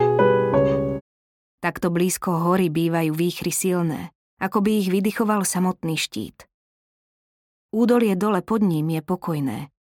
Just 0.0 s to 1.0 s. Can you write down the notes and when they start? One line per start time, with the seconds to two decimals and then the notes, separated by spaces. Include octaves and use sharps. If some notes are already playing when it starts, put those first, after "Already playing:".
Already playing: B2 G#4
0.19 G3 B4
0.53 C#2 C#5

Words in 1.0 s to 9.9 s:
Takto blízko hory bývajú výchry silné, ako by ich vydychoval samotný štít. Údolie dole pod ním je pokojné,